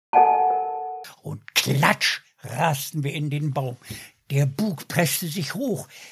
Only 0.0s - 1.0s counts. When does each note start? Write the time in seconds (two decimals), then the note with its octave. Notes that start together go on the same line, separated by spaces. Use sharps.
0.13 A4 A#4 D#5 F#5 G#5 A5
0.50 A#4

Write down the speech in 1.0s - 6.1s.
Und klatsch rasten wir in den Baum. Der Bug presste sich hoch.